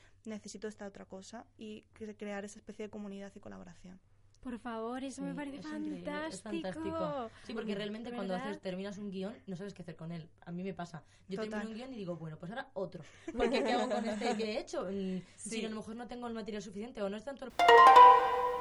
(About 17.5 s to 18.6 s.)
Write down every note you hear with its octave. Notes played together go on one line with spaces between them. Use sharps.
F5
A#4
C6
G5
B4